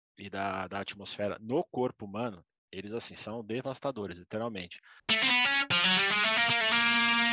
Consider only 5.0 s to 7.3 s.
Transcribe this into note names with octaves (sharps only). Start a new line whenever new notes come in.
A3
C4
B3
C#4
F3
F#3
G3
G#3
A3
A#3
A#3
A3
A#3